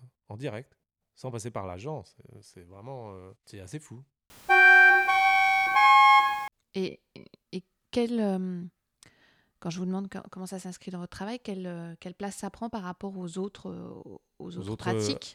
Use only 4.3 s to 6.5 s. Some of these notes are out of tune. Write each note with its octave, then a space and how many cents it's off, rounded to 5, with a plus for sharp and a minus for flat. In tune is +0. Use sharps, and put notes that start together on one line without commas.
F#4 +0 G5 +0
G5 -25 C#6 +0
G#5 +0 C#6 -45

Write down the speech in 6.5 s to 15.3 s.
Et, et euh, quand je vous demande co- comment ça s'inscrit dans votre travail, quelle, quelle place ça prend par rapport aux autres, aux Aux autres, autres, euh, pratiques?